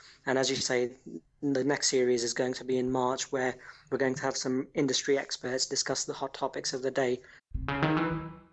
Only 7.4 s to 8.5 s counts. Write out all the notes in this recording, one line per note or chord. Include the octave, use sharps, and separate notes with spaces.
C3
C#3
D#3
E3
F#3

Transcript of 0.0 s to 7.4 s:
And as you say, the next series is going to be in March, where we're going to have some industry experts discuss the hot topics of the day,